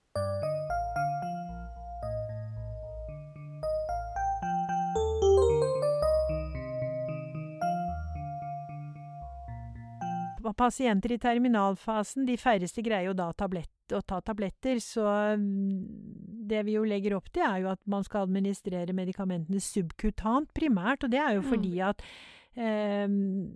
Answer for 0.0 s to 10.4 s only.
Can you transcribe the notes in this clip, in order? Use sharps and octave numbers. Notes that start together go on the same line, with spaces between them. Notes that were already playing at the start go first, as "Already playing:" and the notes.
G2 D5
D3 D#5
A1 F5
D3 F5
F3 F5
A#1
A#1
A2 D#5
A2
A#1
A1
D3
D3
A1 D#5
A1 F5
A1 G5
F3 G5
F3 G5
D#2 A4
D#2 G4
C5
A#4
D3
C5
D3
D5
C2 D#5
D#3
C3
C3
D#3
D#3
F3 F5
D#2
D3
D3
D3
D3
C2
A#2
A#2
F3 G5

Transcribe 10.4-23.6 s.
pasienter i terminalfasen, de færreste greier jo da tablett, å ta tabletter, så mm, det vi jo legger opp til, er jo at man skal administrere medikamentene subkutant primært, og det er jo mm. fordi at eh,